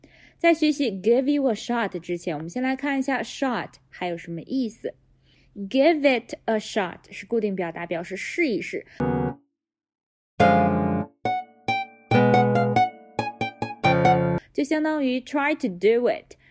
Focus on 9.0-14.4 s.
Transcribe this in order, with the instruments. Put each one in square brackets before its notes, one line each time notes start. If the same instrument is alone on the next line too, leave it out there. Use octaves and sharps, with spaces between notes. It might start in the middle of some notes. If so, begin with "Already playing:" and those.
Already playing: [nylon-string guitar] D#2 C#3 F#3 B3
F#2 D3 F3 G#3 F5
F#5
G5
B2 G5
G#3 B3
F#5
F5
F#5
G#5
G5
G#5
F2 C#3 F3 G5
F#5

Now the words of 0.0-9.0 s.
在学习 give you a shot 之前，我们先来看一下 shot 还有什么意思。Give it a shot 是固定表达，表示试一试，